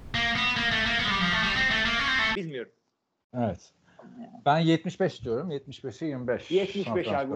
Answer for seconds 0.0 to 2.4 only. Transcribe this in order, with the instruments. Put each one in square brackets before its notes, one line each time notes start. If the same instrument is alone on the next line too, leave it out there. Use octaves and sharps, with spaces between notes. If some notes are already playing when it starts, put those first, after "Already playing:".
[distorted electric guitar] A#3
B3
A#3
A3
A#3
B3
G#3
G3
F3
A3
G3
C4
A3
A#3
C#4
C4
A3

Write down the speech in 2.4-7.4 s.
Bilmiyorum. Evet. Ben 75 diyorum. 75'e 25. 75 San Francisco.